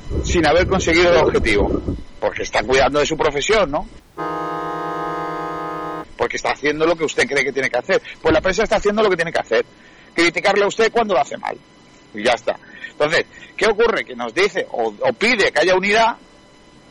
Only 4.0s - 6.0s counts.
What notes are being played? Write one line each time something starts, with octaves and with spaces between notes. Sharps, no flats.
D#3 E3 D#4 F4 G#4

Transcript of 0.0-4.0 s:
sin haber conseguido el objetivo? Porque está cuidando de su profesión, ¿no?